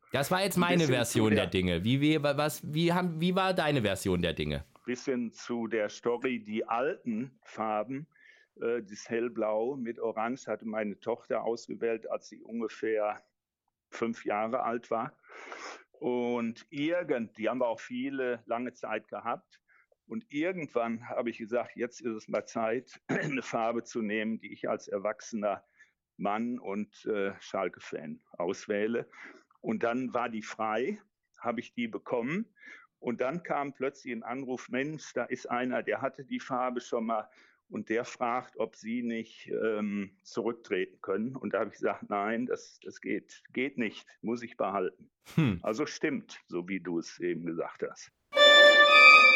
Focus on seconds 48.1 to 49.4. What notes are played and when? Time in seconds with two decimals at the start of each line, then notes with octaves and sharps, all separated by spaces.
48.34 D5 A6
48.89 D#6 D7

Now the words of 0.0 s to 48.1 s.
Das war jetzt meine Version der, der, Dinge. Wie, wie, was, wie, haben, wie war deine Version der Dinge? Bisschen zu der Story, die alten Farben äh, das Hellblau mit Orange hatte meine Tochter ausgewählt, als sie ungefähr fünf Jahre alt war. Und irgend, die haben wir auch viele lange Zeit gehabt. Und irgendwann habe ich gesagt, jetzt ist es mal Zeit, eine Farbe zu nehmen, die ich als erwachsener Mann und äh, Schalke-Fan auswähle. Und dann war die frei, habe ich die bekommen. Und dann kam plötzlich ein Anruf, Mensch, da ist einer, der hatte die Farbe schon mal und der fragt, ob sie nicht ähm, zurücktreten können. Und da habe ich gesagt, nein, das, das geht, geht nicht, muss ich behalten. Hm. Also stimmt, so wie du es eben gesagt hast.